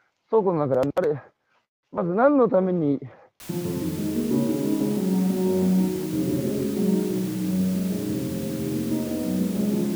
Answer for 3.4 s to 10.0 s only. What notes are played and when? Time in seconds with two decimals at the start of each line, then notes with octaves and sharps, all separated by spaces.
3.49 F3
3.65 F2
3.81 D#3
3.98 G#3
4.14 A#3
4.31 C#3
4.46 D#3
4.63 G#3
4.80 C#2
4.96 F#3
5.13 F#3
5.30 F#3
5.46 F#2
5.62 F#3
5.78 D#2
5.94 D#3
6.12 F1
6.27 C#3
6.44 G#3
6.61 G#3
6.76 F#3
6.93 D#3
7.09 B1
7.26 B1
7.43 F#2
7.59 F#2
7.75 G#3
7.92 B1
8.08 F1
8.25 D#2
8.41 D#2
8.58 F1
8.73 A#3
8.91 D#4
9.06 B3
9.23 F#2
9.39 G#3
9.55 C#2
9.73 F3